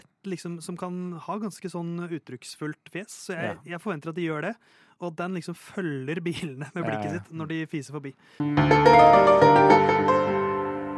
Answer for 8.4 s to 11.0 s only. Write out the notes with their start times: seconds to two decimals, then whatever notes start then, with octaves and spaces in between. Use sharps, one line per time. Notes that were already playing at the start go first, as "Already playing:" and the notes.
Already playing: D3
8.57 D2
8.71 A4
8.85 A#3 A#4
8.93 F5
8.99 D#5
9.13 G3 D5
9.27 D5
9.41 D3 A#4
9.56 G4
9.70 G2 A4
9.89 A4
9.98 G2
10.08 C5
10.27 G3